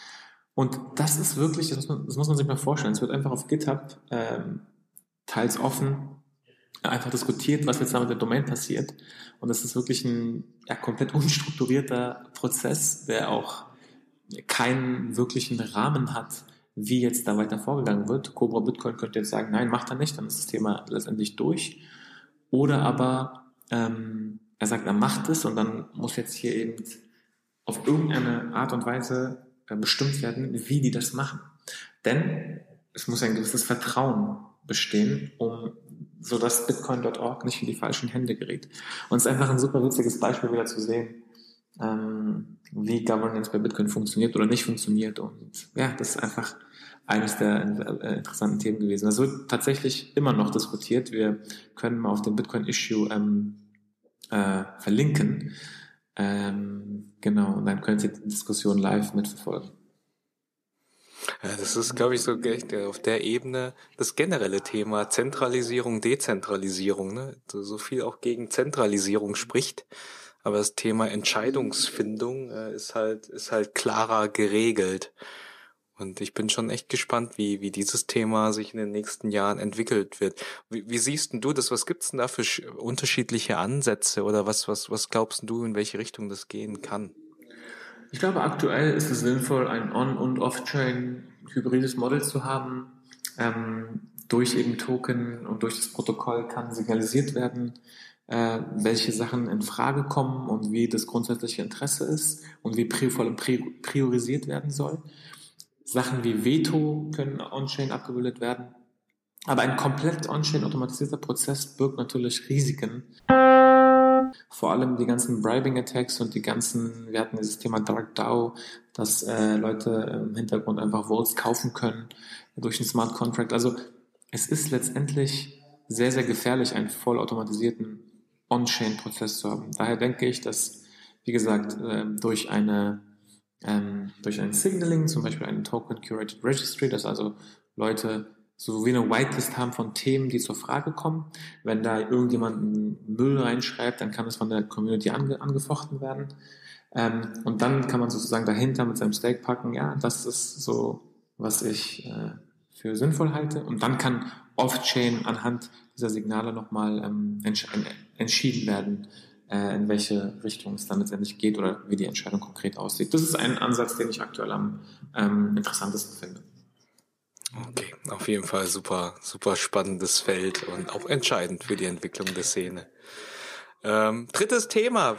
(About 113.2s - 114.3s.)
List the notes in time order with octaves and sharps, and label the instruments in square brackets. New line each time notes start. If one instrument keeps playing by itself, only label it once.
[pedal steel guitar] C4